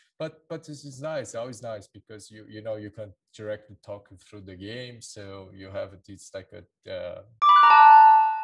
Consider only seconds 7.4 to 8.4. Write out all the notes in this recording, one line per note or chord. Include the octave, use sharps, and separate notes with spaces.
D6
B5
F#6
A#5
A5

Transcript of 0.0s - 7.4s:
But but this is nice, always nice because you you know you can directly talk through the game, so you have this like a